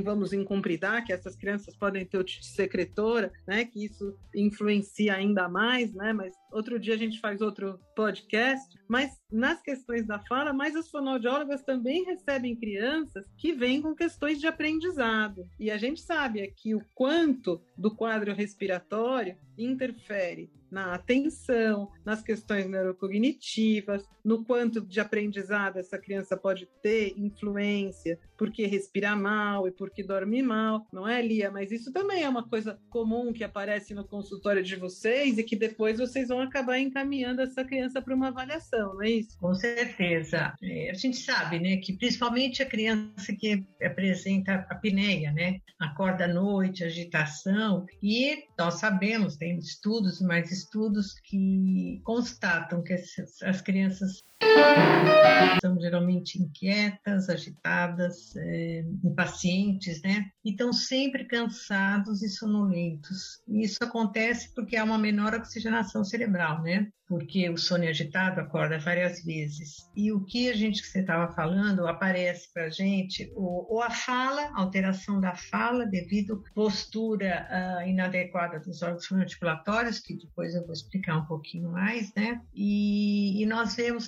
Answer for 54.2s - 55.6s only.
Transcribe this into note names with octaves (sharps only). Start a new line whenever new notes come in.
A4
D4 D5
D#3 F#3
D#5
F#2 F#5
F#3